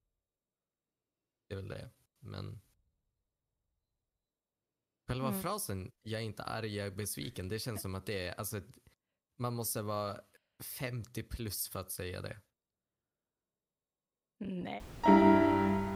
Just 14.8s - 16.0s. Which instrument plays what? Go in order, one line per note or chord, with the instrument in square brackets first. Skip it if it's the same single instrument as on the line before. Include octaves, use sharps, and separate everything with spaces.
[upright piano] G2 E4 A#5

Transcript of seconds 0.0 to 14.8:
Det är väl det. Men själva Mm. frasen jag är inte arg, jag är besviken. Det känns som att det är, alltså man måste vara 50 plus för att säga det. Nej.